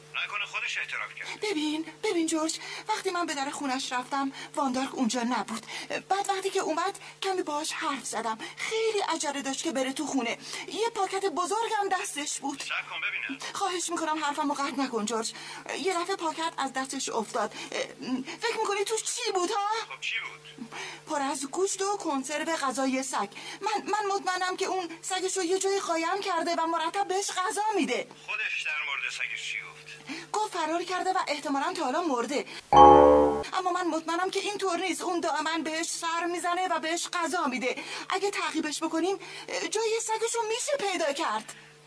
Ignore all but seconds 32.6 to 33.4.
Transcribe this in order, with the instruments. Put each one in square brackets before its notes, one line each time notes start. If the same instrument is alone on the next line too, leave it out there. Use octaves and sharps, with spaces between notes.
[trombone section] D2 [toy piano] G#5 A#5 C#6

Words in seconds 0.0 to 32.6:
اعتراف کرد ببین ببین جورج وقتی من به در خونش رفتم واندارک اونجا نبود. بعد وقتی که اومد کمی باهاش حرف زدم. خیلی عجله داشت که بره تو خونه. یه پاکت بزرگم دستش بود. سب کن ببینم. خواهش می‌کنم حرفم قطع نکن جورج. یه دفعه پاکت از دستش افتاد. فکر می‌کنی توش چی بود ها؟ خب چی بود؟ پر از گوشت و کنسرو غذای سگ. من من مطمئنم که اون سگش رو یه جایی قایم کرده و مرتب بهش غذا میده. خودش در مورد سگش چی گفت؟ گفت فرار کرده و احتمالا تا حالا مرده.